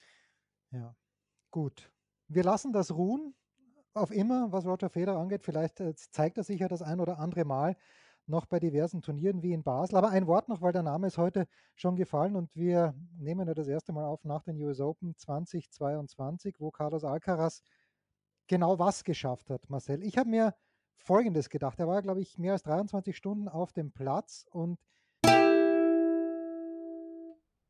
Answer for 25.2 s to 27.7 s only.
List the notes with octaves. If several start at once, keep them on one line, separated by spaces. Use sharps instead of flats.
E4 G4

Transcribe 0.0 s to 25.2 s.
Ja, gut. Wir lassen das ruhen, auf immer, was Roger Federer angeht. Vielleicht äh, zeigt er sich ja das ein oder andere Mal noch bei diversen Turnieren wie in Basel. Aber ein Wort noch, weil der Name ist heute schon gefallen und wir nehmen ja das erste Mal auf nach den US Open 2022, wo Carlos Alcaraz genau was geschafft hat, Marcel. Ich habe mir Folgendes gedacht. Er war, glaube ich, mehr als 23 Stunden auf dem Platz und